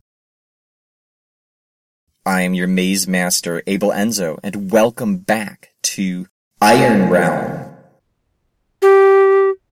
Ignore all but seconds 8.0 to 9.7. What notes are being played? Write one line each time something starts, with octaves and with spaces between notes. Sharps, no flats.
G4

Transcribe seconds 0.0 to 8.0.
I am your maze master, Abel Enzo, and welcome back to Iron Realm.